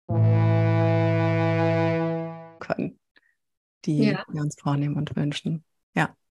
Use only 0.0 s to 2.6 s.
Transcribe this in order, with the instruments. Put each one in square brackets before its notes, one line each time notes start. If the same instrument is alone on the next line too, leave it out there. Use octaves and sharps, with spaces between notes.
[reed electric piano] A2 [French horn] E3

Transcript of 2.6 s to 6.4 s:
können, die ja. wir uns vornehmen und wünschen. Ja.